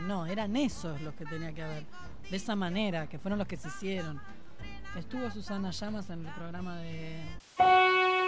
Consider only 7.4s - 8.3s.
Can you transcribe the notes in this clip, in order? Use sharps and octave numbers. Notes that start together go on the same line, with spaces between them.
F#4 F#5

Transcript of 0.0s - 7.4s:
No, eran esos los que tenía que haber. De esa manera, que fueron los que se hicieron. Estuvo Susana Llamas en el programa de